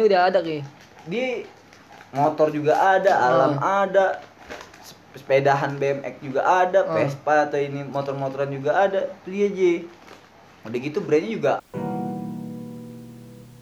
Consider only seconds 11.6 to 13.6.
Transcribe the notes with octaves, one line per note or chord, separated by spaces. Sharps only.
B2 D#3 E3 G3 A#3 B4